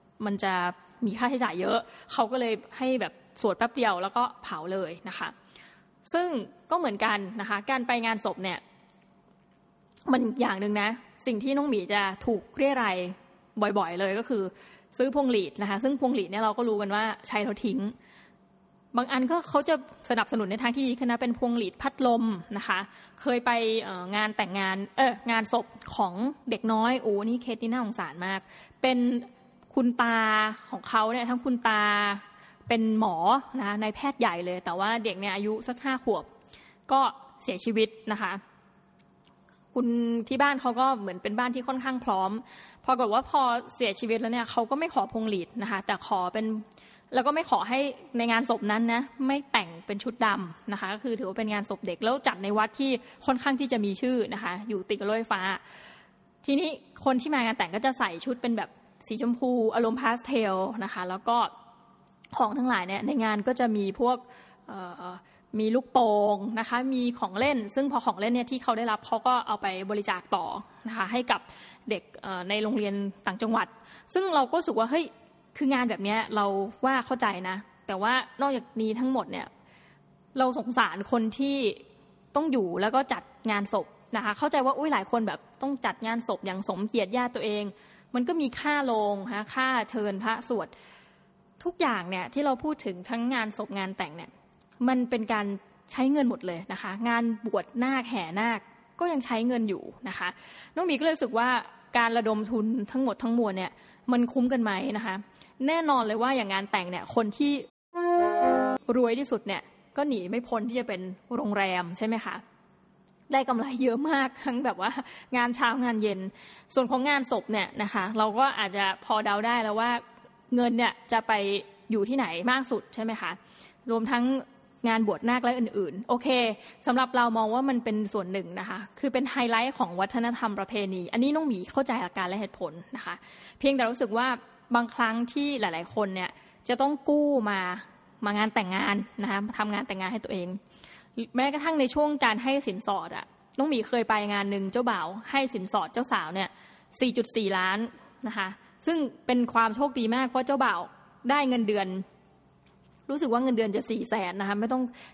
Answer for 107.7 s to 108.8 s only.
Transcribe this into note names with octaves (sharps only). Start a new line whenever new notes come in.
F4
G#3
C4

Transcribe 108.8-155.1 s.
รวยที่สุดเนี่ยก็หนีไม่พ้นที่จะเป็นโรงแรมใช่ไหมคะได้กำไรเยอะมากทั้งแบบว่างานเช้างานเย็นส่วนของงานศพเนี่ยนะคะ เราก็อาจจะพอเดาได้แล้วว่าเงินเนี่ยจะไปอยู่ที่ไหนมากสุดใช่ไหมคะรวมทั้งงานบวชนาคและอื่นๆ โอเคสำหรับเรามองว่ามันเป็นส่วนหนึ่งนะคะ คือเป็นไฮไลท์ของวัฒนธรรมประเพณี อันนี้น้องหมีเข้าใจหลักการและเหตุผลนะคะเพียงแต่รู้สึกว่าบางครั้งที่หลาย ๆ คนเนี่ยจะต้องกู้มามางานแต่งงานนะคะทำงานแต่งงานให้ตัวเองแม้กระทั่งในช่วงการให้สินสอดอะน้องหมีเคยไปงานหนึ่งเจ้าบ่าวให้สินสอดเจ้าสาวเนี่ย 4.4 ล้าน นะคะซึ่งเป็นความโชคดีมากเพราะเจ้าบ่าวได้เงินเดือนรู้สึกว่าเงินเดือนจะสี่แสนนะคะไม่ต้อง